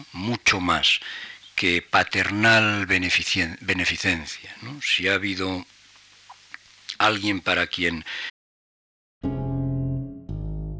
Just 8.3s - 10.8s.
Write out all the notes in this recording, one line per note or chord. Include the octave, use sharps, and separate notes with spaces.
F1 C3 G#3 C#4
G#1